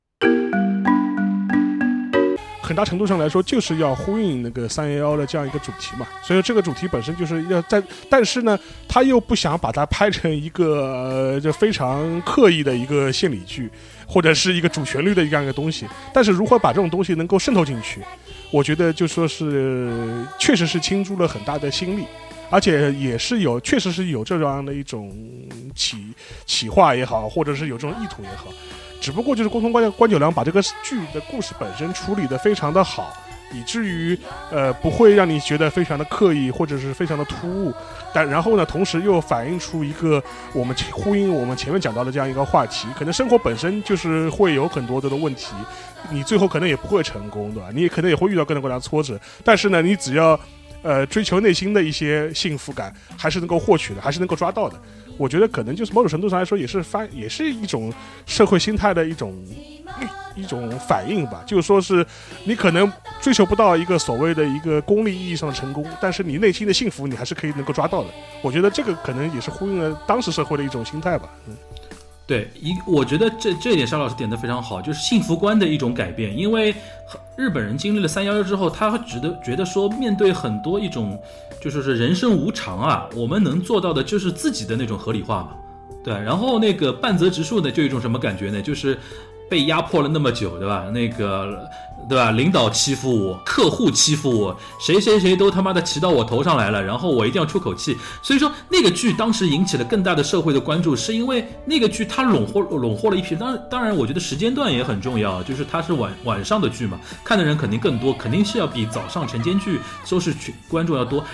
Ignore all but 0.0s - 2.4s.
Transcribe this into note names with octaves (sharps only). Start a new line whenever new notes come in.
B3 E4 G4 A#4
G3
B3 D4
G3
B3 D4
B3
D4 F#4 A#4 C#5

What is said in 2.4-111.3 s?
很大程度上来说，就是要呼应那个三幺幺的这样一个主题嘛。所以这个主题本身就是要在，但是呢，他又不想把它拍成一个就非常刻意的一个献礼剧，或者是一个主旋律的这样一个东西。但是如何把这种东西能够渗透进去，我觉得就说是确实是倾注了很大的心力。而且也是有，确实是有这样的一种企企划也好，或者是有这种意图也好，只不过就是沟通关关九良把这个剧的故事本身处理的非常的好，以至于呃不会让你觉得非常的刻意或者是非常的突兀，但然后呢，同时又反映出一个我们呼应我们前面讲到的这样一个话题，可能生活本身就是会有很多的问题，你最后可能也不会成功，对吧？你也可能也会遇到各种各样的挫折，但是呢，你只要。呃，追求内心的一些幸福感，还是能够获取的，还是能够抓到的。我觉得可能就是某种程度上来说，也是反，也是一种社会心态的一种一种反应吧。就是说是你可能追求不到一个所谓的一个功利意义上的成功，但是你内心的幸福，你还是可以能够抓到的。我觉得这个可能也是呼应了当时社会的一种心态吧。嗯。对，一我觉得这这一点沙老师点的非常好，就是幸福观的一种改变。因为日本人经历了三幺幺之后，他觉得觉得说，面对很多一种，就是是人生无常啊，我们能做到的就是自己的那种合理化嘛。对，然后那个半泽直树呢，就有一种什么感觉呢？就是被压迫了那么久，对吧？那个。对吧？领导欺负我，客户欺负我，谁谁谁都他妈的骑到我头上来了，然后我一定要出口气。所以说那个剧当时引起了更大的社会的关注，是因为那个剧它笼获笼获了一批。当然，当然，我觉得时间段也很重要，就是它是晚晚上的剧嘛，看的人肯定更多，肯定是要比早上晨间剧收视群观众要多。